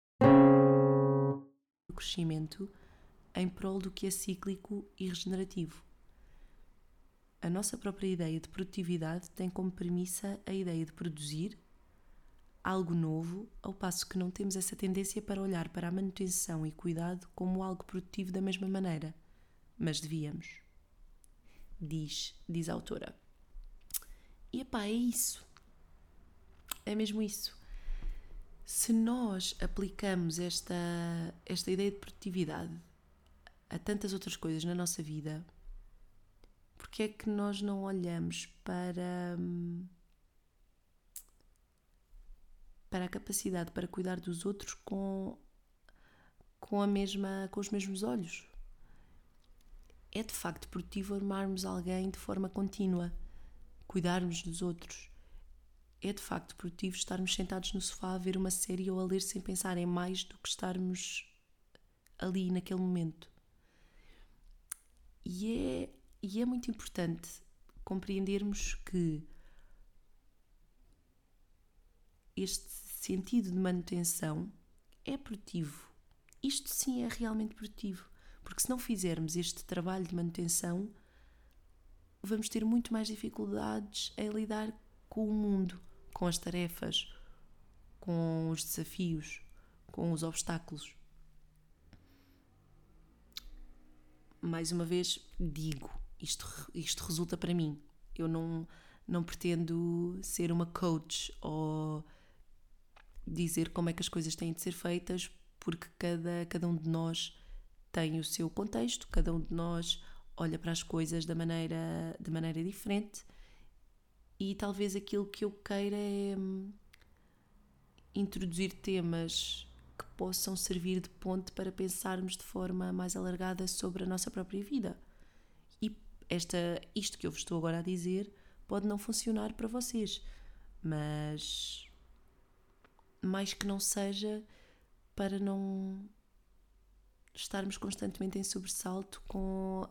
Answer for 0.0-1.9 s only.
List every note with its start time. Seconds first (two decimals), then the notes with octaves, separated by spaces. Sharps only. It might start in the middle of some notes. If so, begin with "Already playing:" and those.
0.21 C#3 C4